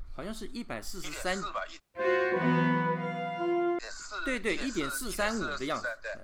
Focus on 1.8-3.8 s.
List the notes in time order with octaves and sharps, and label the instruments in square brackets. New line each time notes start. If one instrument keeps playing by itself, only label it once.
[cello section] F4 F#4 [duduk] C5
[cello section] E3 F#3 B3 [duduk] B4
[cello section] F5
[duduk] F4